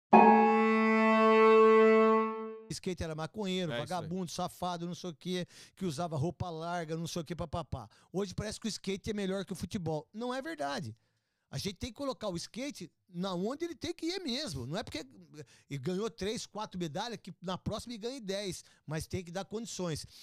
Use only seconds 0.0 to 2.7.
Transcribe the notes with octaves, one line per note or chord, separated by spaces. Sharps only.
A3 G#5 A#5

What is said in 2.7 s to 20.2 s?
skate era maconheiro, é vagabundo, safado, não sei o que, que usava roupa larga, não sei o que, papapá. Hoje parece que o skate é melhor que o futebol. Não é verdade. A gente tem que colocar o skate na onde ele tem que ir mesmo. Não é porque ele ganhou três, quatro medalhas que na próxima ele ganhe dez, mas tem que dar condições.